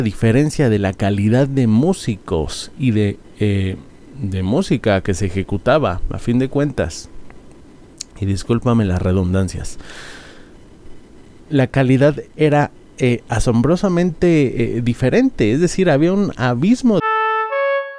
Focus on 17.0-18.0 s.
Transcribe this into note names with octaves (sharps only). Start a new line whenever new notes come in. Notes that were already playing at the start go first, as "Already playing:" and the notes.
Already playing: A4
C#5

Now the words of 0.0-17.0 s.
diferencia de la calidad de músicos y de, eh, de música que se ejecutaba, a fin de cuentas. Y discúlpame las redundancias. La calidad era eh, asombrosamente eh, diferente. Es decir, había un abismo